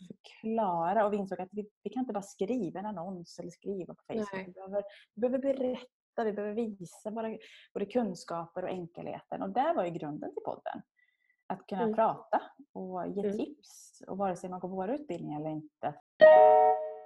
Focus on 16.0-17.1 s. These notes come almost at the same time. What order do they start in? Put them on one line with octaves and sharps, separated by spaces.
D#5 A#5 F#5 A4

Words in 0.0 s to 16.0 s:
förklara? Och vi insåg att vi, vi kan inte bara skriva en annons eller skriva på Facebook. Vi behöver, vi behöver berätta, vi behöver visa våra, både kunskaper och enkelheten. Och där var ju grunden till podden. Att kunna mm. prata och ge mm. tips. Och vare sig man går våra utbildningar eller inte, att